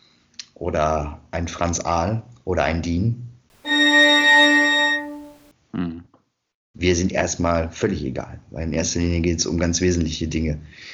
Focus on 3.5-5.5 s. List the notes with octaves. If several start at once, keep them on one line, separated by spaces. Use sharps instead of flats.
D4 A#6